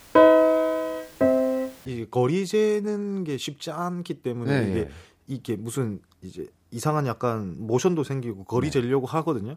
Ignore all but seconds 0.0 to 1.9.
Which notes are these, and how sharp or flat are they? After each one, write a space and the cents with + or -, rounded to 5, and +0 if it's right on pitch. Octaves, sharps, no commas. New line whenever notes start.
D#4 +40 B4 +35
C4 -5 E5 -35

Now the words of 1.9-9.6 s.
이 거리 재는 게 쉽지 않기 때문에 네, 이게 네. 이게 무슨 이제 이상한 약간 모션도 생기고 거리 재려고 하거든요.